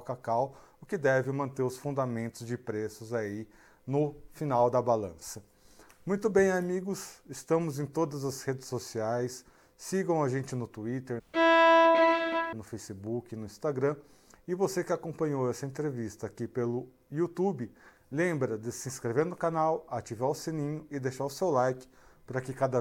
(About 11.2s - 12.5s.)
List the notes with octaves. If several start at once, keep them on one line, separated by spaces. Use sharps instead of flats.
E4
E4